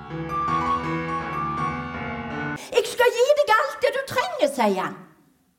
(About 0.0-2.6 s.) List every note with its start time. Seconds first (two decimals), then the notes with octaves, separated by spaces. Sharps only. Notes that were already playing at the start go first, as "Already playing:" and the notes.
Already playing: D2
0.10 E3
0.29 D6
0.48 E2 C#6
0.61 B5
0.66 C#6
0.83 E3
1.08 C#6
1.21 D2
1.33 D6
1.57 E2 C#6
1.94 F#1
2.30 D3